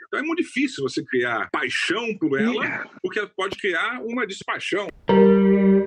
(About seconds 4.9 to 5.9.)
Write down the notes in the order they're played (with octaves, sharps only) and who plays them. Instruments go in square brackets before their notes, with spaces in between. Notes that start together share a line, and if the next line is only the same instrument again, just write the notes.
[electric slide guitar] G3 [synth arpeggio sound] A#4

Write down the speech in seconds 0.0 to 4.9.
Então é muito difícil você criar paixão por ela, porque pode criar um uma despaixão,